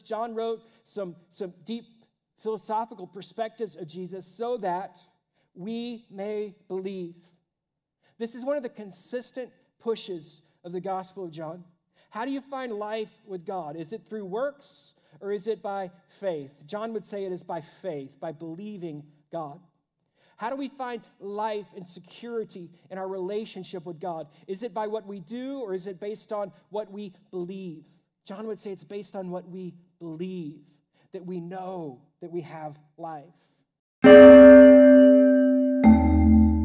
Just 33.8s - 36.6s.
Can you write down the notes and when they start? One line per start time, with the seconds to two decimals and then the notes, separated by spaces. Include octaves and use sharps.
34.04 C4 G#4 D5
35.84 D#2 A3